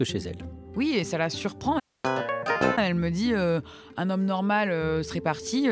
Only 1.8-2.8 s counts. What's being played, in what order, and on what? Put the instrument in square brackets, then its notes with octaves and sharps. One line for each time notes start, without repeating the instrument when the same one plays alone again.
[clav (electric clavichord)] C3 [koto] B4 G#5
[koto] A#2
[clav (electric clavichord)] C#5
[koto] G#3 F4 [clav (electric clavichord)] A#4 G5
[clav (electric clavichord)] C2 [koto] C4 A4 B4